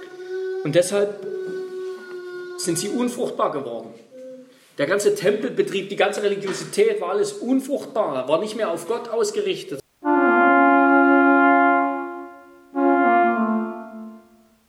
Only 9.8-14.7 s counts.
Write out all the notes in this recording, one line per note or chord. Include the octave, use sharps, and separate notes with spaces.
D4 F4
C#4
A#3
C#4
C#4 F4
C#4
A#3
A#3
A3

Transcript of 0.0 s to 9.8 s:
Und deshalb sind sie unfruchtbar geworden. Der ganze Tempelbetrieb, die ganze Religiosität war alles unfruchtbar, war nicht mehr auf Gott ausgerichtet,